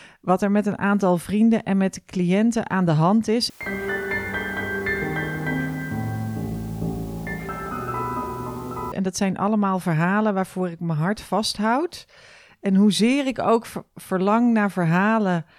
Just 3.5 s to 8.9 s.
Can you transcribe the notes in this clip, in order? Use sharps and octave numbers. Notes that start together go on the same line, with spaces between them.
C7
G3 G6 B6
F#6 A6
G2 A6 C7
G6 B6
G2 G6 B6
A6 C7
D#3
G6 B6
C4 G6 B6
A2
A1
A1
G3 A6 C7
E6 G6
E6
B2 D#6 F#6
E6
B5 D#6
B2 B5 D#6
A5 C6
B3
E6
B5 D#6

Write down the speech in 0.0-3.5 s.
wat er met een aantal vrienden en met cliënten aan de hand is.